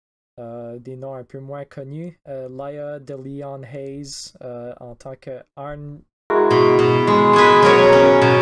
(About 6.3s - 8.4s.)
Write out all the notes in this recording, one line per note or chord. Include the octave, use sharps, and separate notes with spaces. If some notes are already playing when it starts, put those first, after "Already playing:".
Already playing: G#3 E4 F#4 A#4
B2
B2
G#3
B2 G#4 B4
F#3 A#4 C#5
C#4
B2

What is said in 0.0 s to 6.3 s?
Euh, des noms un peu moins connus. Euh, Laia de Leon Hayes euh, en tant que Arn